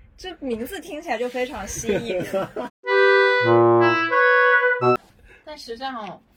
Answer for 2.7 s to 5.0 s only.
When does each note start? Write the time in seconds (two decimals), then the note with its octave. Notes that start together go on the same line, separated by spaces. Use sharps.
2.86 G4 B4
3.43 A#2
3.80 E4
4.11 B4 C#5
4.82 B2 E6